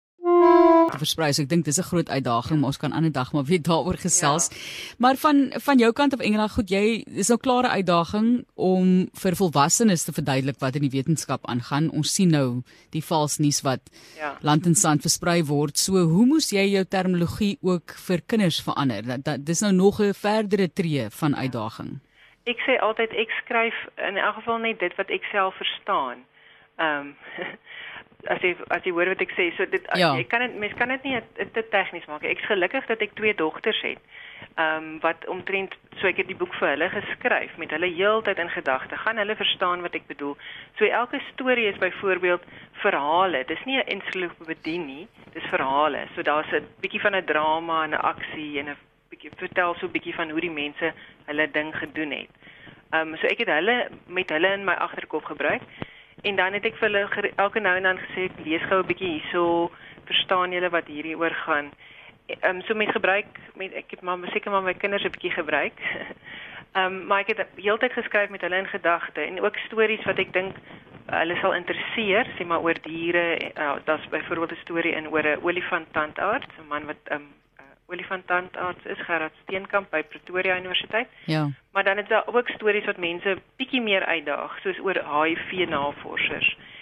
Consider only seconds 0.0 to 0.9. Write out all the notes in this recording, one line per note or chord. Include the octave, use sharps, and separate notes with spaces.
F4
E4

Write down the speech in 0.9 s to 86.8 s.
en te versprei. So ek dink dis 'n groot uitdaging, ja. maar ons kan ander dag maar weer daaroor gesels. Ja. Maar van van jou kant af Engela, goed, jy is nou klare uitdaging om vir volwassenes te verduidelik wat in die wetenskap aangaan. Ons sien nou die vals nuus wat ja ja. land en sand versprei word. So hoe moes jy jou terminologie ook vir kinders verander? Dat, dat dis nou nog 'n verdere tree van uitdaging. Ek sê altyd ek skryf in elk geval net dit wat ek self verstaan. Ehm um, as jy as jy hoor wat ek sê, so dit ja. ek kan dit mens kan dit nie te tegnies maak. Ek's gelukkig dat ek twee dogters het ehm um, wat omtrent so ek het die boek vir hulle geskryf met hulle heeltyd in gedagte. Gaan hulle verstaan wat ek bedoel? So elke storie is byvoorbeeld verhale. Dis nie 'n ensiklopedie nie, dis verhale. So daar's 'n bietjie van 'n drama en 'n aksie en 'n bietjie vertel so 'n bietjie van hoe die mense hulle ding gedoen het. Ehm um, so ek het hulle met hulle in my agterkop gebruik en dan het ek vir hulle elke nou en dan gesê ek lees gou 'n bietjie hierso, verstaan julle wat hierdie oor gaan? ehm um, so met gebruik met ek het maar seker maar my kinders 'n bietjie gebruik. Ehm um, maar ek het heeltyd geskryf met hulle in gedagte en ook stories wat ek dink hulle sal interesseer, sê maar oor diere. Uh, Daar's byvoorbeeld 'n storie in oor 'n olifanttandarts, 'n man wat ehm um, uh, olifanttandarts is Gerard Steenkamp by Pretoria Universiteit. Ja. Maar dan is daar ook stories wat mense bietjie meer uitdaag, soos oor HIV navorsers